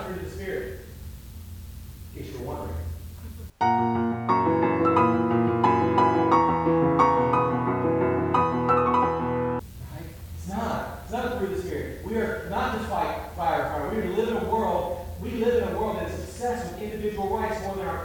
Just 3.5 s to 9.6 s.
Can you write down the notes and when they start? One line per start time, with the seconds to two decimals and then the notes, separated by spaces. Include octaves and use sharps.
3.61 A#2 F#5 A#5
3.78 A#2
3.95 A#2
4.11 A#2
4.29 F#2 A#5 C#6
4.46 E3
4.62 F#2
4.80 E3
4.85 E6
4.96 A#2 B5 D#6
5.13 A#2
5.31 A#2
5.47 A#2
5.64 F#2 G#5 B5
5.81 E3
5.97 F#2 G#5 B5
6.14 E3
6.31 E2 A#5 C#6
6.48 E2
6.66 E3
6.82 C#3
6.99 E2 A#5 C#6
7.16 B2
7.33 E2 B5 D#6
7.50 B2
7.67 F#2
7.84 E3
8.01 F#2
8.18 E3
8.34 E2 B5 D#6
8.52 B2
8.68 E2 E6
8.77 D#6
8.85 B2 C#6
8.94 B5 D#6
9.02 E2
9.19 B2